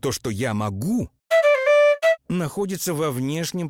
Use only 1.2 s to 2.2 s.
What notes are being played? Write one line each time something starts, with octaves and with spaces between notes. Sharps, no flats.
E5
D5
C5
D5
E5